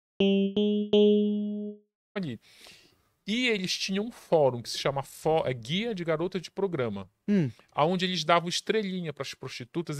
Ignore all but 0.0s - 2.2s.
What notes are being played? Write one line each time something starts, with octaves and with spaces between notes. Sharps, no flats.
G3
G#3
G#3